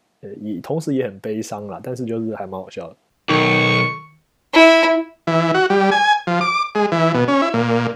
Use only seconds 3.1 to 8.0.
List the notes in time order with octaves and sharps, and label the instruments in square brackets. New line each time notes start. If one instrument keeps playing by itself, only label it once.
[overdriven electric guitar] B1 [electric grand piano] D#3 [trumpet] C#6
[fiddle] E4
[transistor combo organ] E3
F#4
G3
G#5
F3
D6
G#3
E3
B2
C#4
E4
A#2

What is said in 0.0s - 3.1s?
呃，也同时也很悲伤啦，但是就是还蛮好笑的。